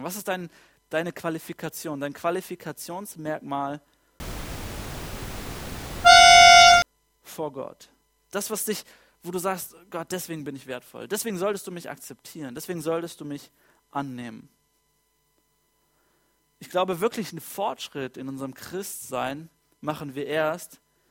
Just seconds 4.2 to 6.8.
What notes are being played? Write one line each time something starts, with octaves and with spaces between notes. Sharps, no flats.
F5 F#5